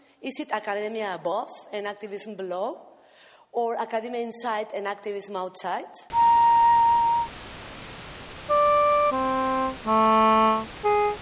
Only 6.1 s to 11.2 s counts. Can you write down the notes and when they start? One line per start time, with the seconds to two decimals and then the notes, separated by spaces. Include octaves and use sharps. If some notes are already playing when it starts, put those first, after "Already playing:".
6.13 A#5
8.50 D5
9.12 C4
9.87 A3
10.85 G#4